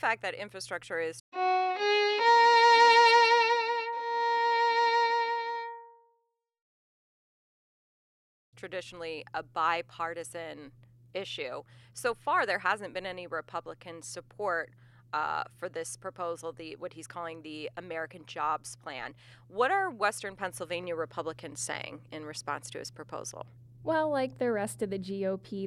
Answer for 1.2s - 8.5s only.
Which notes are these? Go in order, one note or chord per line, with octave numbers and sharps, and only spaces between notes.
F#4
G#4
A#4
A#4